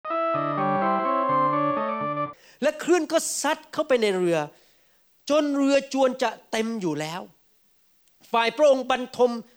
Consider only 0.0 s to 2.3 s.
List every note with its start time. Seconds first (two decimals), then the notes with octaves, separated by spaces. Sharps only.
0.05 D#5
0.10 E4 E5
0.34 D3 D#5
0.57 G3 C#5
0.81 E4 C5
0.99 C5
1.05 C4 C#5
1.29 D3 C5
1.53 D4 C#5
1.77 A3 D#5
1.88 D5
2.01 D3
2.17 D5